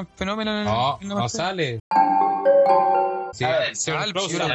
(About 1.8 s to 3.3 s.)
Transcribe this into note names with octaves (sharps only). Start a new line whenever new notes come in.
A5
D4 G5
G4
C#5
G5
F#4 A5
B4